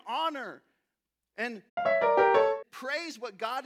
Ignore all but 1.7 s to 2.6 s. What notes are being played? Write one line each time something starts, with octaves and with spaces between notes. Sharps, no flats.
F5
C#5 E5
A#4 D5
G4 A#4
A4 C#5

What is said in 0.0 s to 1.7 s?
honor and